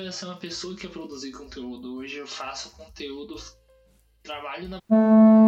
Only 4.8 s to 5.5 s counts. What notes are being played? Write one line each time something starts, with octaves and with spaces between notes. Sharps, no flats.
A3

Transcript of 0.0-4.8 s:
eu ia ser uma pessoa que ia produzir conteúdo. Hoje eu faço conteúdo trabalho na